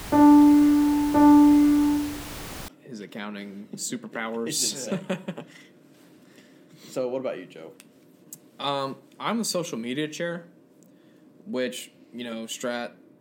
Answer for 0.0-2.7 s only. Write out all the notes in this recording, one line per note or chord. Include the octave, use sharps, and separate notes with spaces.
D4
D4